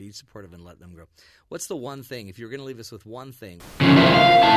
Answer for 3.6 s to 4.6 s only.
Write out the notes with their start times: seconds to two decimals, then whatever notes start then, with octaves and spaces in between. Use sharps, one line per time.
3.81 C#3 F3
3.97 F4 A#4 C5 E5
4.14 F5
4.43 E4 A5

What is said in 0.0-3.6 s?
Be supportive and let them grow. What's the one thing if you're going to leave us with one thing?